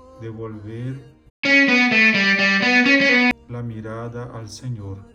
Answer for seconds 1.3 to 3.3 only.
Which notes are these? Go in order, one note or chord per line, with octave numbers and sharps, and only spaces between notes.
C#4
B3
A3
G3
G3
B3
C#4
C#4
B3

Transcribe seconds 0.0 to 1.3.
devolver